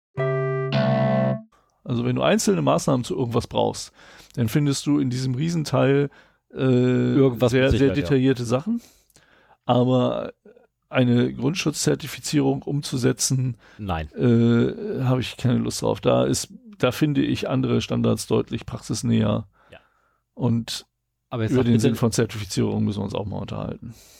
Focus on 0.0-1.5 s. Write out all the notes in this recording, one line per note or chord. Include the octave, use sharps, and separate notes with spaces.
C#3 G4 E5
C2 A3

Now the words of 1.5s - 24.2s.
Also wenn du einzelne Maßnahmen zu irgendwas brauchst, dann findest du in diesem Riesenteil äh, irgendwas sehr, sehr detaillierte ja. Sachen. Aber eine Grundschutzzertifizierung umzusetzen, nein, äh, habe ich keine Lust drauf. Da ist, da finde ich andere Standards deutlich praxisnäher. Ja. Und aber Über den Sinn von Zertifizierung müssen wir uns auch mal unterhalten.